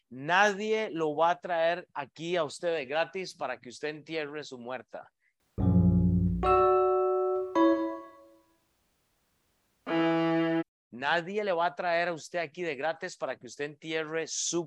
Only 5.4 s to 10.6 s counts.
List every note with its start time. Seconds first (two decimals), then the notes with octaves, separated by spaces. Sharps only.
5.58 A#1 F#2 F3
6.43 F#4 D5 E6
7.55 E4 C#5 B5
9.87 E3